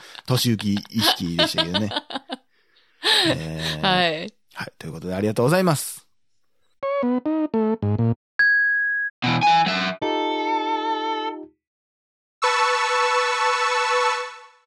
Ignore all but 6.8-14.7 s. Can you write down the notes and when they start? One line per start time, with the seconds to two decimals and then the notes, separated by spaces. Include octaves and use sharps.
6.83 C#5
7.03 B3
7.26 D#4
7.54 A3
7.82 G#2
7.98 A#2
8.39 G#6
9.24 B2 E3
9.42 E3 G#5
9.66 F#3 E5
10.02 D#4 F4 G4 A4
12.42 B4 A5 C#6 E6